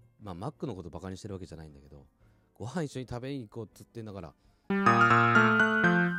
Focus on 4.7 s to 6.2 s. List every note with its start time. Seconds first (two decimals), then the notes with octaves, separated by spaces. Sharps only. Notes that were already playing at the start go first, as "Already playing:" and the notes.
Already playing: G3
4.86 A#2 D#6
5.01 F6
5.10 A#2 E6
5.35 A3 F6
5.60 A3 F#6
5.84 F3 G6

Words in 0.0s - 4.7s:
まあマックのことバカにしてるわけじゃないんだけどご飯一緒に食べに行こうっつってんだから